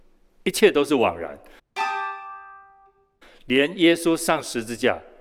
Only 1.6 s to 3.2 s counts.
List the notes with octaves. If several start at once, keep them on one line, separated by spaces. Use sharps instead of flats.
G4 A5 D6 D#6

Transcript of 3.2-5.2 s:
连耶稣上十字架